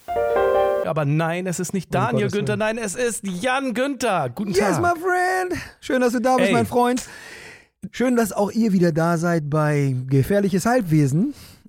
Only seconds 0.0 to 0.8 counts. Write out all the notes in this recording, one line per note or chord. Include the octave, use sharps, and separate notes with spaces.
F5
A#4 D5
A#4
G4 C5
D5 G5